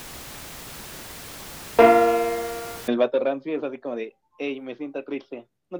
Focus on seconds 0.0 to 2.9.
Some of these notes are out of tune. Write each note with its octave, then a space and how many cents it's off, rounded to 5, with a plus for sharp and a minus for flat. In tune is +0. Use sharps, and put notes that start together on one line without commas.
A#3 +0 F4 -40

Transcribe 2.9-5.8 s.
el vato rancio es así como de, hey, me siento triste, no